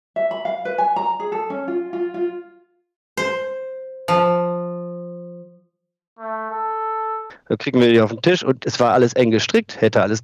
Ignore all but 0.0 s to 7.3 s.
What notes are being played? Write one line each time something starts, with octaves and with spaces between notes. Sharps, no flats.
E5
B5
F5
B4
G#5
A#5
G#4
A4
C#4
F4
F4
F4
C5
F3
A3
A4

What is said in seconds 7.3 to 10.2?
Dann kriegen wir die auf den Tisch und es war alles eng gestrickt, hätte alles